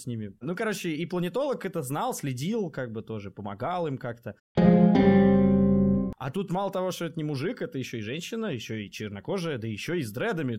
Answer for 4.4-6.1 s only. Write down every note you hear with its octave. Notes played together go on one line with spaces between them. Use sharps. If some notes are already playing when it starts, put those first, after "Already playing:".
F3 G#3
F#1 F#3 G3 C4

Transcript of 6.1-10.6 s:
А тут мало того, что это не мужик, это еще и женщина, еще и чернокожая, да еще и с дредами.